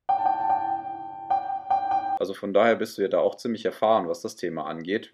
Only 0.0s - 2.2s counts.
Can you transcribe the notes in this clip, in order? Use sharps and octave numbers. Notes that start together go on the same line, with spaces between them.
G5
A5
G5
A5
G5
G5
G5
G5